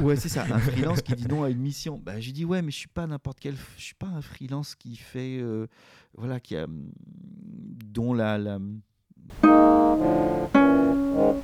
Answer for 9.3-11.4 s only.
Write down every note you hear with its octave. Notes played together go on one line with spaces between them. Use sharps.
G#3 A#3 D#4
A2 D3 F3
A#2 E3 C#4
G#2 D#3 G#3